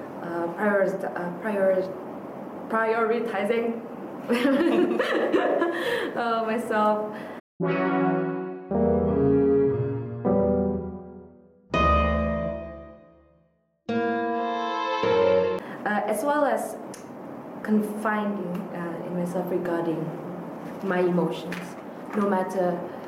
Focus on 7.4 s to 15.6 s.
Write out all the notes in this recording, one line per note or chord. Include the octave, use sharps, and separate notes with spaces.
E3 F#3 C#4 F#4
E2 E3 G3 A#3
C#3
A#2
E2 F#3 G3 B3
D2 E3 C5 D5 D#5
A#3 E4
A4 C5
F#2 F#3 A#4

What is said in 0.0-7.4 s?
prior, prior, prioritizing myself,